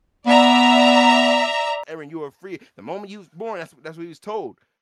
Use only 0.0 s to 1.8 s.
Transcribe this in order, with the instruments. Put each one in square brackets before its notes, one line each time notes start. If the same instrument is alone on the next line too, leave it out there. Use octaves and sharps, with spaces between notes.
[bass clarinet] B3 [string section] D5 E5 A#5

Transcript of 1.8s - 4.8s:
Eren, you are free. The moment he was born, that's that's what he was told,